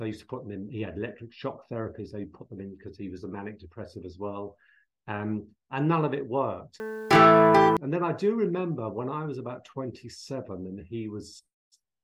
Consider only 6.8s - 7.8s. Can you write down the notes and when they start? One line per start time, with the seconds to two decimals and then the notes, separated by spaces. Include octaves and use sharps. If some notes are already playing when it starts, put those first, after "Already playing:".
Already playing: A3
7.11 A2 E3 A3 G4
7.54 G4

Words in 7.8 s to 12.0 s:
And then I do remember when I was about 27 and he was